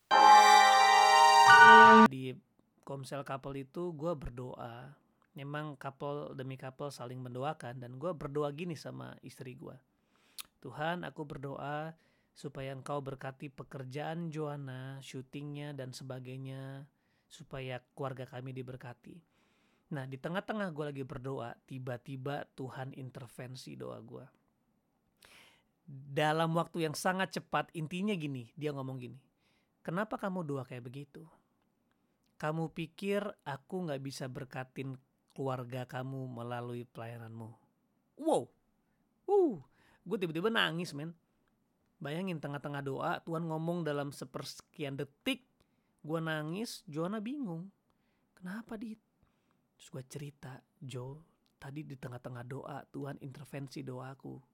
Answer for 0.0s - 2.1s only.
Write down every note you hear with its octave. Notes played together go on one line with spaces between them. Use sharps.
G#3 A4 C5 G5 D6 A#6 B6
A#5
A3 A#5 D6 F#6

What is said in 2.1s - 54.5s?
di komsel couple itu gua berdoa memang couple demi couple saling mendoakan dan gua berdoa gini sama istri gua Tuhan aku berdoa supaya engkau berkati pekerjaan Joanna syutingnya dan sebagainya supaya keluarga kami diberkati. Nah di tengah-tengah gue lagi berdoa, tiba-tiba Tuhan intervensi doa gue. Dalam waktu yang sangat cepat, intinya gini, dia ngomong gini. Kenapa kamu doa kayak begitu? Kamu pikir aku gak bisa berkatin keluarga kamu melalui pelayananmu? Wow, uh, gue tiba-tiba nangis men. Bayangin tengah-tengah doa Tuhan ngomong dalam sepersekian detik gue nangis Joanna bingung. Kenapa di terus gue cerita Jo tadi di tengah-tengah doa Tuhan intervensi doaku.